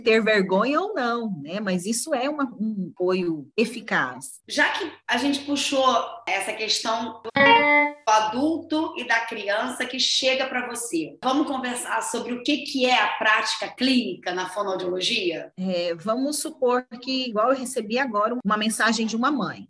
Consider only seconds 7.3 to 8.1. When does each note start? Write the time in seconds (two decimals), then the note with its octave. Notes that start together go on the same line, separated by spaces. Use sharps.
7.36 C#4
7.46 A#4
7.55 D4